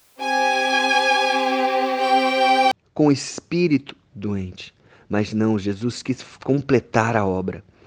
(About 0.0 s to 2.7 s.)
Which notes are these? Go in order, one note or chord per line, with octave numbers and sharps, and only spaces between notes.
C4 G4 G#5
G5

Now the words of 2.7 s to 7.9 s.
com o espírito doente. Mas não, Jesus quis completar a obra.